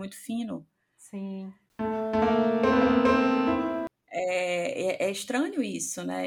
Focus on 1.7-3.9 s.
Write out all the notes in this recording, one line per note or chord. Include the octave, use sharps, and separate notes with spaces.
A3
A3
A#3
C4
B3
A#3
B3
C4
E4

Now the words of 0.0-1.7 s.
muito fino. Sim.